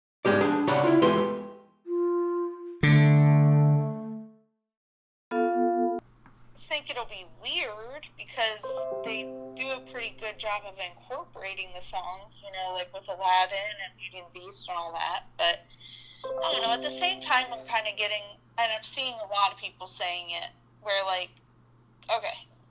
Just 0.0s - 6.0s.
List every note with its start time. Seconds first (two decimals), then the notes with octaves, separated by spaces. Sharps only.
0.25 G#2 G#3 G4 D5
0.41 D4 G#4 A5
0.67 C#3 C#5 D5 F#5 B5
0.84 E4 F4
1.02 E2 G#3 A3 G4 B4 C6
1.86 F4
2.83 D3 A3
5.31 B3 F4 A4 F5